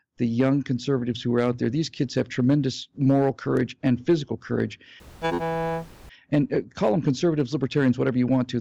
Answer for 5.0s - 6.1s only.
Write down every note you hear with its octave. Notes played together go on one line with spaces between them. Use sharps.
E3
F2
E3